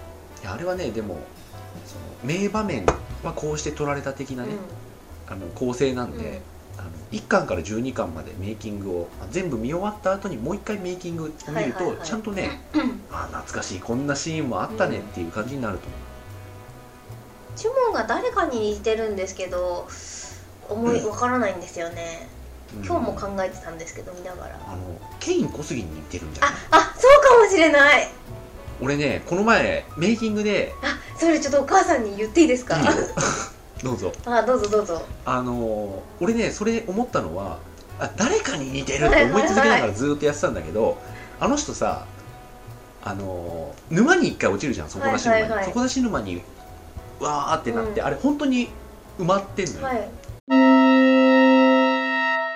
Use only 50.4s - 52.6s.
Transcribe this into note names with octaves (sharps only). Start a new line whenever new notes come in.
C4 E5 A#5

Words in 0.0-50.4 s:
やあれはねでもその名場面はこうして撮られた的なね、あの構成なんで、あの1巻から12巻までメイキングをあ全部見終わった後にもう一回メイキングを見ると、ちゃんとね、あ懐かしいこんなシーンもあったねっていう感じになると思う、チュモンが誰かに似てるんですけど思いわからないんですよね、うん。今日も考えてたんですけど見ながら。あのケイン小杉に似てるんじゃない？ああそうかもしれない俺ねこの前メイキングであそれちょっとお母さんに言っていいですか？どうぞ。あどうぞどうぞ。あのー俺ねそれ思ったのはあ誰かに似てるって思い続けながらずーっとやってたんだけど、あの人さあのー沼に一回落ちるじゃん底なし沼に、はいはいはい。底なし沼にわーってなって、うん。あれ本当に埋まってんのよ、はい。